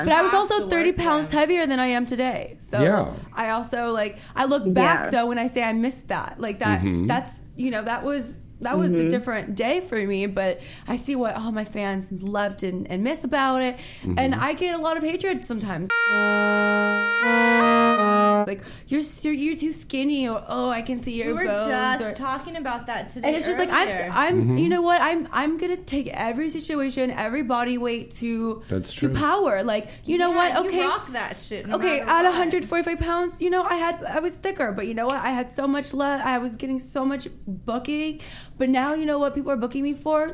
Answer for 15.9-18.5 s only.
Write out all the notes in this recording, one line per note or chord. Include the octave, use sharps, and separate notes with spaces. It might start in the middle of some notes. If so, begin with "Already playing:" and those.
Already playing: A#4
G#3
A#3 B4
D#5
G#3 D#5